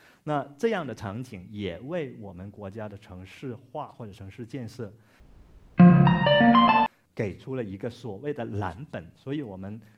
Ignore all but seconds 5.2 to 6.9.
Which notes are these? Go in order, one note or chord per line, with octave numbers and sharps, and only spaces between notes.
F3
C#2
A#5
D5
A#3
C6
A5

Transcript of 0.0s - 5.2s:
那这样的场景也为我们国家的城市化或者城市建设